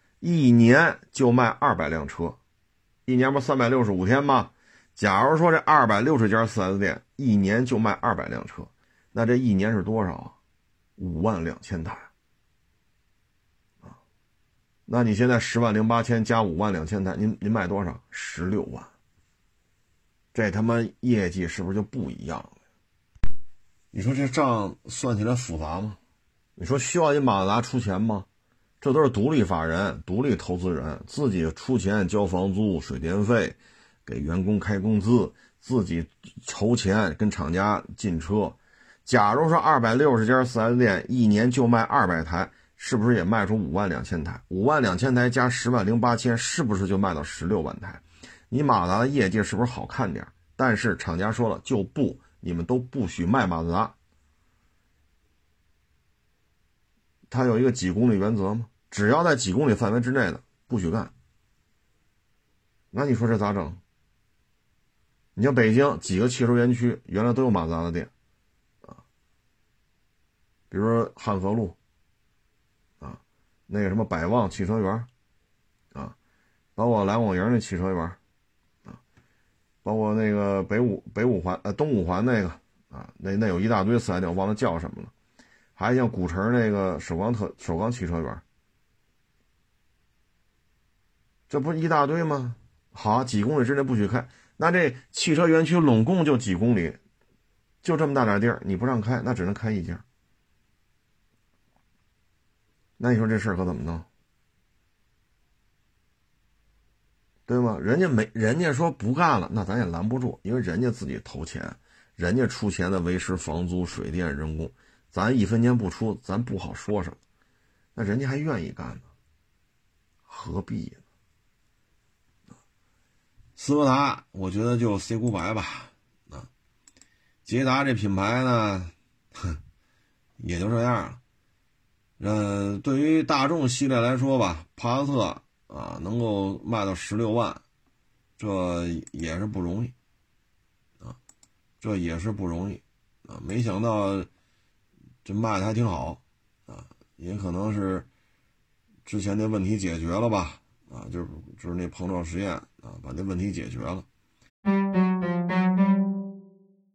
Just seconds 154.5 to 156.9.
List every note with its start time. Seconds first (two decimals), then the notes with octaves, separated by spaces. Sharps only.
154.65 G3
154.93 F#3
155.22 F3
155.49 F#3
155.77 G3